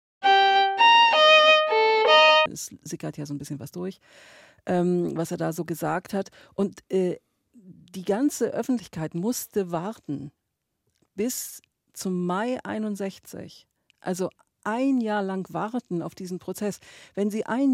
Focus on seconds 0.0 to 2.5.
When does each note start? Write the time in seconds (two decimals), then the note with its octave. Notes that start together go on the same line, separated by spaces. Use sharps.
0.24 G4 G5
0.79 A#5
1.15 D#5
1.69 A4
2.07 D#5 A#5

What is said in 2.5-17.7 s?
Es sickert ja so ein bisschen was durch, ähm, was er da so gesagt hat. Und äh, die ganze Öffentlichkeit musste warten bis zum Mai 61. Also ein Jahr lang warten auf diesen Prozess, wenn Sie ein